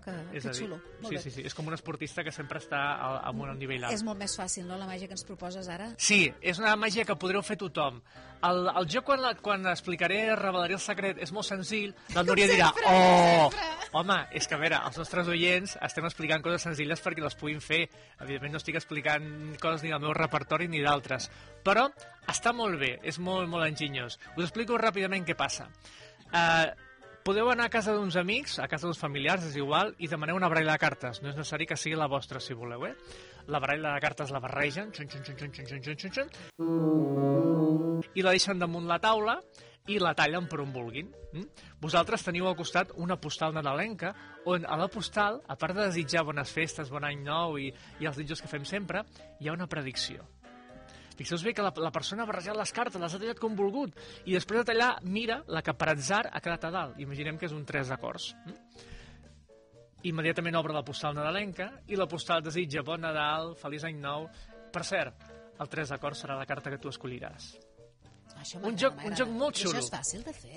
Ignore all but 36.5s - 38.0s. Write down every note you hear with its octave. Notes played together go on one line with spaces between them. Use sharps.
E3
D#3
C#3
C#3
E3
D#3
E3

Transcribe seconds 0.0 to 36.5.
Que, és que xulo. Molt sí, bé. sí, sí, és com un esportista que sempre està al, amb un nivell alt. És molt més fàcil, no?, la màgia que ens proposes ara. Sí, és una màgia que podreu fer tothom. El, el joc, quan, la, quan explicaré, revelaré el secret, és molt senzill. La Núria dirà, sempre, oh! sempre." Home, és que a veure, els nostres oients estem explicant coses senzilles perquè les puguin fer. Evidentment no estic explicant coses ni del meu repertori ni d'altres. Però està molt bé, és molt, molt enginyós. Us explico ràpidament què passa. Uh, podeu anar a casa d'uns amics, a casa d'uns familiars, és igual, i demaneu una baralla de cartes. No és necessari que sigui la vostra, si voleu, eh? La baralla de cartes la barregen, xun, xun, xun, xun, xun, xun, xun, xun, xun,